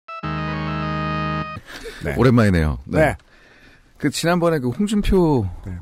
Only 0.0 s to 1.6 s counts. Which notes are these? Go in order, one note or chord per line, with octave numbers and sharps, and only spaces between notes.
E5
D#2 D#3 G#3 E5
D#5
B4
C#5
E5
D#5